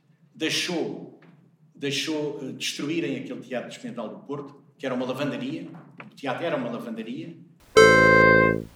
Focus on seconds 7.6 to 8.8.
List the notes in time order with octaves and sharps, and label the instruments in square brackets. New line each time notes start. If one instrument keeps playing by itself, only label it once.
[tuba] A1 [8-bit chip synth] A4 [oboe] C5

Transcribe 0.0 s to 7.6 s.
deixou, deixou uh, destruírem aquele Teatro Experimental do Porto, que era uma lavandaria, o teatro era uma lavandaria,